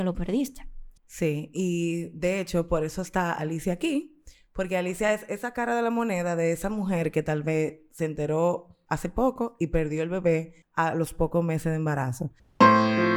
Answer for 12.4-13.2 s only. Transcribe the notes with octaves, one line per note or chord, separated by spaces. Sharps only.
A2 C5
F3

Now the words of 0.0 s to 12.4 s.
lo perdiste. Sí, y de hecho, por eso está Alicia aquí, porque Alicia es esa cara de la moneda de esa mujer que tal vez se enteró hace poco y perdió el bebé a los pocos meses de embarazo.